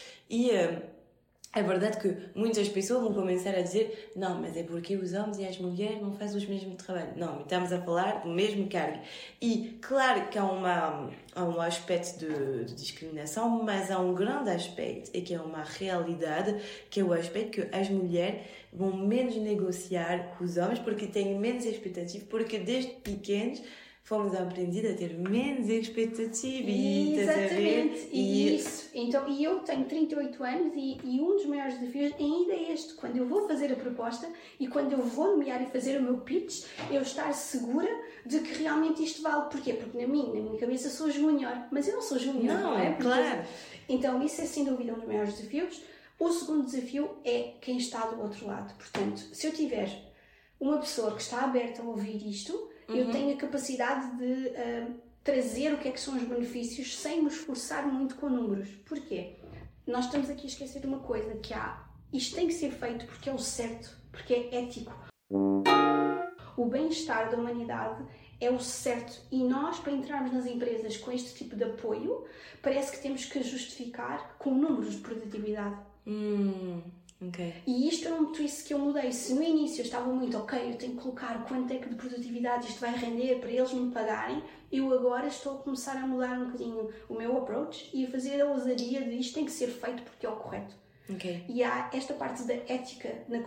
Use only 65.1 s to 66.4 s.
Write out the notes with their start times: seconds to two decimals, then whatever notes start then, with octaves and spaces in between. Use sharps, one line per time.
65.31 G2
65.66 D3 F4 F#4 A#4 G#5 D#6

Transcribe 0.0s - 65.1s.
E uh, é verdade que muitas pessoas vão começar a dizer não, mas é porque os homens e as mulheres não fazem o mesmo trabalho. Não, estamos a falar do mesmo cargo. E claro que há, uma, há um aspecto de, de discriminação, mas há um grande aspecto, e que é uma realidade, que é o aspecto que as mulheres vão menos negociar com os homens porque têm menos expectativa, porque desde pequenos fomos aprendidos a ter menos expectativa e Exatamente, e, e isso. Então, e eu tenho 38 anos e, e, um dos maiores desafios ainda é este, quando eu vou fazer a proposta e quando eu vou nomear e fazer o meu pitch, eu estar segura de que realmente isto vale. Porquê? Porque na minha, na minha cabeça sou júnior, mas eu não sou júnior, não, não é? Porque, claro. Então, isso é sem dúvida um dos maiores desafios. O segundo desafio é quem está do outro lado. Portanto, se eu tiver uma pessoa que está aberta a ouvir isto, uhum. eu tenho a capacidade de uh, trazer o que é que são os benefícios sem me esforçar muito com números. Porquê? Nós estamos aqui a esquecer de uma coisa, que há isto tem que ser feito porque é o certo, porque é ético.